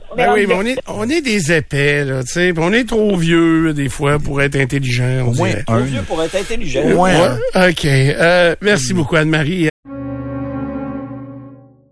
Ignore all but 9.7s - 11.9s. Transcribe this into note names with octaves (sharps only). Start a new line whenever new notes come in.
D2 B2 C4 C#4